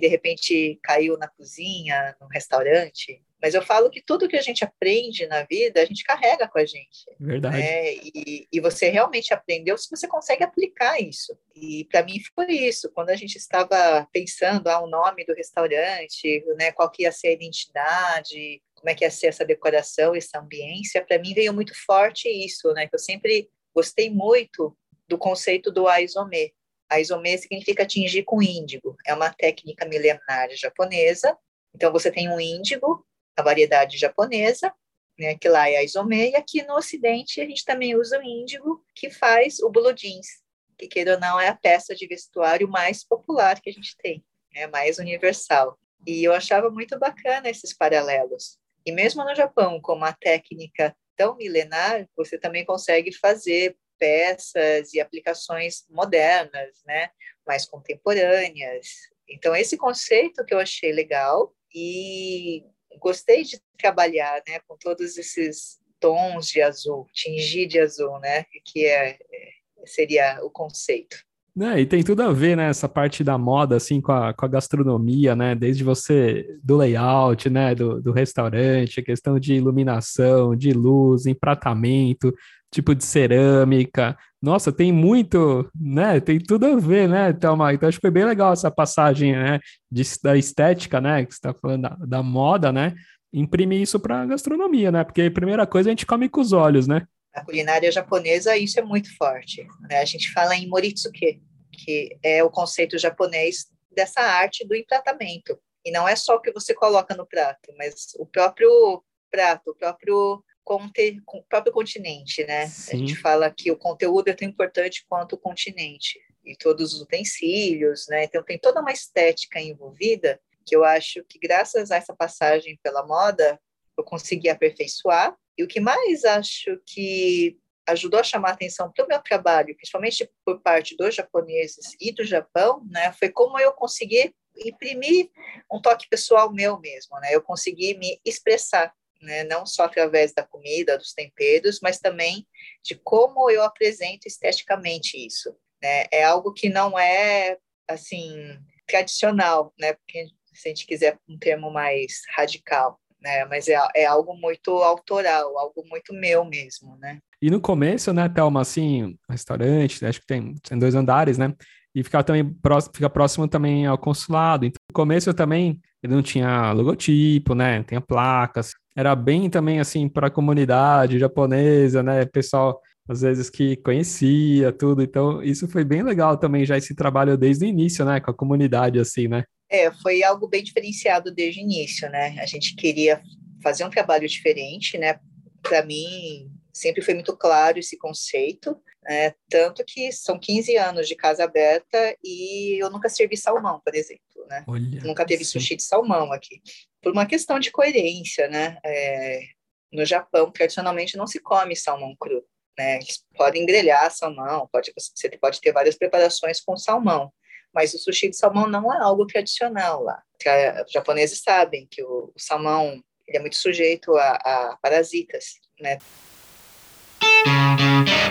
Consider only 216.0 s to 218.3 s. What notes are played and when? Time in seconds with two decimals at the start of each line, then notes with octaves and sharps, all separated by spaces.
217.22 A4
217.46 C#3
217.79 C#3
218.07 G3 D#4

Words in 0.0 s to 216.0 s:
E de repente caiu na cozinha, no restaurante. Mas eu falo que tudo que a gente aprende na vida, a gente carrega com a gente. Verdade. Né? E, e você realmente aprendeu se você consegue aplicar isso. E para mim foi isso. Quando a gente estava pensando ah, o nome do restaurante, né, qual que ia ser a identidade, como é que ia ser essa decoração, essa ambiência, para mim veio muito forte isso, né? Que eu sempre gostei muito do conceito do aizome. Aizome significa atingir com índigo. É uma técnica milenar japonesa. Então você tem um índigo a variedade japonesa, né, que lá é a isomê, e aqui no Ocidente a gente também usa o índigo, que faz o blue jeans, que queira ou não é a peça de vestuário mais popular que a gente tem, é mais universal. E eu achava muito bacana esses paralelos. E mesmo no Japão, com uma técnica tão milenar, você também consegue fazer peças e aplicações modernas, né, mais contemporâneas. Então esse conceito que eu achei legal e gostei de trabalhar, né, com todos esses tons de azul, tingir de azul, né, que é, é seria o conceito. É, e tem tudo a ver, né, essa parte da moda, assim, com a, com a gastronomia, né, desde você, do layout, né, do, do restaurante, a questão de iluminação, de luz, empratamento, tipo de cerâmica, Nossa, tem muito, né? Tem tudo a ver, né, Thelma? Então acho que foi bem legal essa passagem, né? De, da estética, né? Que você está falando da, da moda, né? Imprimir isso para gastronomia, né? Porque a primeira coisa a gente come com os olhos, né? A culinária japonesa, isso é muito forte. Né? A gente fala em moritsuke, que é o conceito japonês dessa arte do empratamento. E não é só o que você coloca no prato, mas o próprio prato, o próprio, conte, o próprio continente, né? Sim. A gente fala que o conteúdo é tão importante quanto o continente e todos os utensílios, né? Então tem toda uma estética envolvida que eu acho que graças a essa passagem pela moda eu consegui aperfeiçoar. E o que mais acho que ajudou a chamar a atenção para o meu trabalho, principalmente por parte dos japoneses e do Japão, né, foi como eu consegui imprimir um toque pessoal meu mesmo, né? Eu consegui me expressar, né? Não só através da comida, dos temperos, mas também de como eu apresento esteticamente isso, né? É algo que não é assim tradicional, né? Porque se a gente quiser um termo mais radical, né? Mas é, é algo muito autoral, algo muito meu mesmo, né? E no começo, né, Thelma, assim, restaurante, acho que tem, tem dois andares, né? e ficar também próximo, fica próximo também ao consulado. Então, no começo eu também ele não tinha logotipo, né? Tinha placas. Era bem também assim para a comunidade japonesa, né? Pessoal às vezes que conhecia tudo. Então, isso foi bem legal também já esse trabalho desde o início, né, com a comunidade assim, né? É, foi algo bem diferenciado desde o início, né? A gente queria fazer um trabalho diferente, né? Para mim, sempre foi muito claro esse conceito. É, tanto que são 15 anos de casa aberta e eu nunca servi salmão, por exemplo, né? Olha, nunca teve sushi de salmão aqui. Por uma questão de coerência, né? É, no Japão, tradicionalmente, não se come salmão cru, né? Eles podem grelhar salmão, pode, você pode ter várias preparações com salmão, mas o sushi de salmão não é algo tradicional lá. Os japoneses sabem que o, o salmão é muito sujeito a, a parasitas, né?